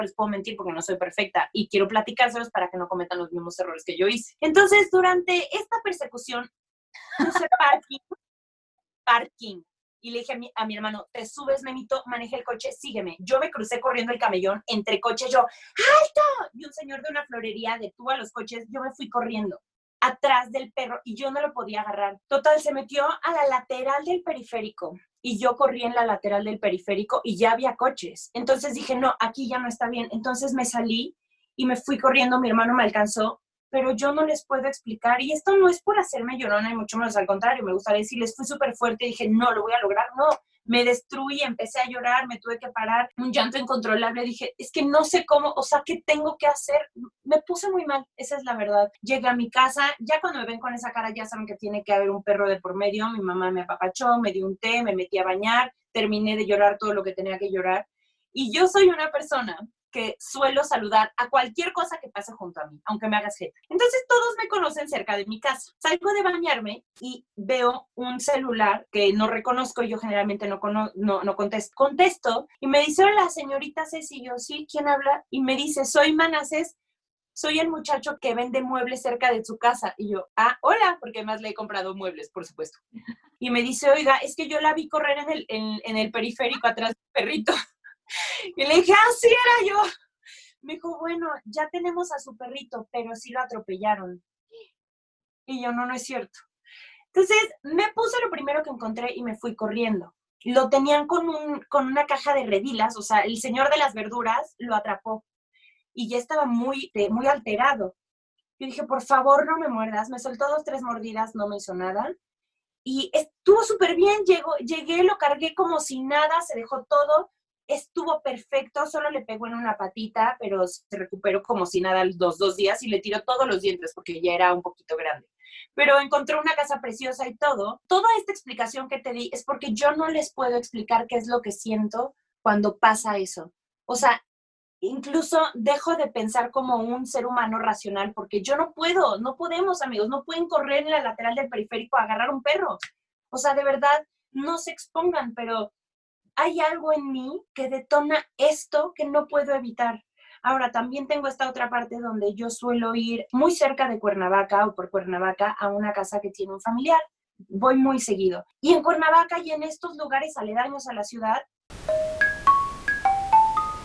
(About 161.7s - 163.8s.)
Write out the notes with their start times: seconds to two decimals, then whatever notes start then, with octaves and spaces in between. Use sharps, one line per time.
161.89 D#5
162.21 G#6
162.47 C#6
162.88 G#6
163.05 G5
163.33 A5
163.57 D#6